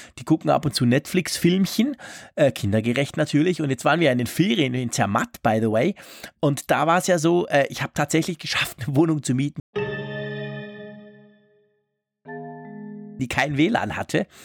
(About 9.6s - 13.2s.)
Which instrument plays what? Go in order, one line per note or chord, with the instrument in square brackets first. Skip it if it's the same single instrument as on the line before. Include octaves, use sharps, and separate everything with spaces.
[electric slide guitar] C#3 D#4 C#5 [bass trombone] G#3 [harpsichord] G#4 A5 [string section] D#5 A6
[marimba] D#3 B3 G#4 F5 A5 A6
G#3